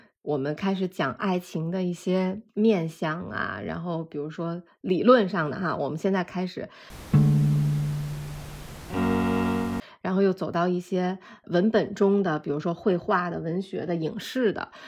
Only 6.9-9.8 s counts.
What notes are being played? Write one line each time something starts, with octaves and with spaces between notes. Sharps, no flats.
D3 G#3 A3
F#2 A#3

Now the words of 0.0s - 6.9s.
我们开始讲爱情的一些面相啊，然后比如说理论上的哈，我们现在开始，